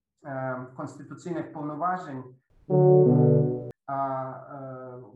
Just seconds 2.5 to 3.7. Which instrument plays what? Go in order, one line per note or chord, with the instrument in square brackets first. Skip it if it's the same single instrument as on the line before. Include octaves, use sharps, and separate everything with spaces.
[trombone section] D3 F#3
B2 D3